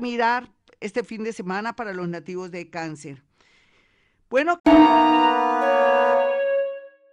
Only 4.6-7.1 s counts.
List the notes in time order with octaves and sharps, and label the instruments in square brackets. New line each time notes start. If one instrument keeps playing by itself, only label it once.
[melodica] A#3 B3 B4 [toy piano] D#4 [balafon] E5 [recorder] A#5
[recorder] C#5